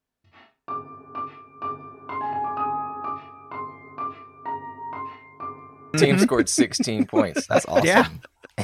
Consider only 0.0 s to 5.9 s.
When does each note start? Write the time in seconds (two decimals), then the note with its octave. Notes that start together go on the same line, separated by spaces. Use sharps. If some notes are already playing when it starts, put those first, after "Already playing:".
0.68 D6
1.15 D6
1.62 D6
2.09 C6
2.21 G#5
2.33 G#5
2.44 D6
2.57 D#6
3.04 D6
3.51 C6
3.98 D6
4.46 A#5
4.93 C6
5.40 D6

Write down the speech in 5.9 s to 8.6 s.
team scored 16 points. That's awesome. Yeah.